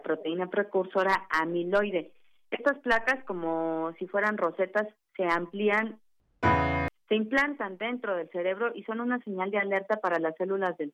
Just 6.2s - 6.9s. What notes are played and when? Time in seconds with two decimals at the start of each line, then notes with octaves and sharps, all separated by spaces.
6.43 E2 C#3 E3 B4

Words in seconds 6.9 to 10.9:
se implantan dentro del cerebro y son una señal de alerta para las células del